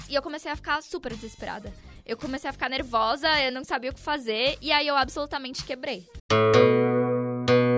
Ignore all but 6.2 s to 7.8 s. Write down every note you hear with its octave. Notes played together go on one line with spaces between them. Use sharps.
A2
B2
B2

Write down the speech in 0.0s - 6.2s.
E eu comecei a ficar super desesperada. Eu comecei a ficar nervosa, eu não sabia o que fazer. E aí eu absolutamente quebrei.